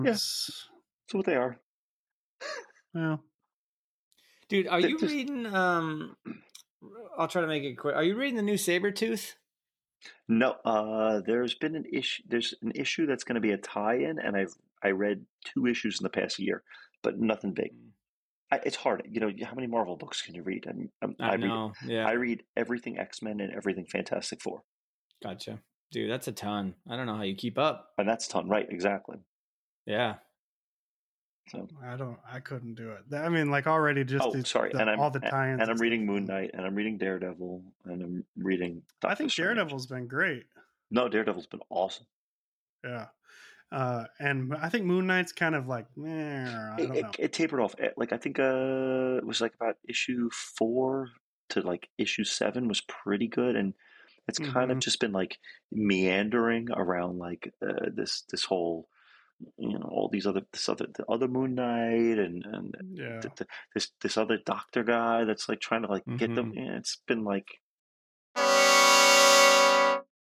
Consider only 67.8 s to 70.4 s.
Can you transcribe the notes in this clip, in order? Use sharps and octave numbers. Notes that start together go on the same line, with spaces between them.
G3 B3 C#4 C#5 B5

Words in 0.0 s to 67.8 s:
That's what they are. Well, Dude, are you just- reading? Um, I'll try to make it quick. Are you reading the new Sabretooth? No, uh, there's been an issue. There's an issue that's going to be a tie-in, and I've I read two issues in the past year, but nothing big. I, it's hard, you know. How many Marvel books can you read? I'm, I'm, I, I read know. Yeah, I read everything X Men and everything Fantastic Four, gotcha. Dude, that's a ton. I don't know how you keep up. and that's a ton, right? Exactly. Yeah. So, I don't. I couldn't do it. I mean, like already just. oh, the- sorry, the- and I'm all the tie-ins. and I'm reading Moon Knight, and I'm reading Daredevil, and I'm reading. I think Strange. Daredevil's been great. No, Daredevil's been awesome. Yeah. Uh, and I think Moon Knight's kind of like, I It, don't it, know. it tapered off. Like I think uh, it was like about issue four to like issue seven was pretty good, and it's kind of Mhm. just been like meandering around like uh, this this whole you know all these other this other the other Moon Knight and and yeah. th- th- this this other Doctor guy that's like trying to like get them. Yeah, it's been like